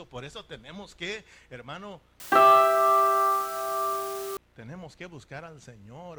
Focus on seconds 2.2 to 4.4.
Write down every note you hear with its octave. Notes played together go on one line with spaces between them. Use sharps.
G4 E5